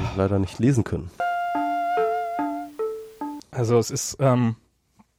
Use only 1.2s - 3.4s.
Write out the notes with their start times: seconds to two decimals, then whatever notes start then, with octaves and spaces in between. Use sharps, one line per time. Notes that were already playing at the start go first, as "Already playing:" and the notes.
Already playing: C5 F5
1.55 D4
1.97 A4
2.39 D4
2.79 A4
3.21 D4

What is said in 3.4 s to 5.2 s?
Also es ist ähm,